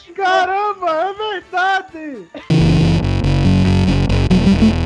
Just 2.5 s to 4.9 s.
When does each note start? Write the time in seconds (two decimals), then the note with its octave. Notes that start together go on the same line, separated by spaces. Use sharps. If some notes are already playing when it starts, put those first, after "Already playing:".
Already playing: C#3 E3
2.60 F#1
2.81 F#1
3.02 F#1
3.23 F#1
3.45 F#2
3.66 F#1
3.87 F#1
4.09 F#1
4.30 E1 F#3
4.46 G3
4.52 E1
4.62 A3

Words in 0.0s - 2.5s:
Caramba, é verdade!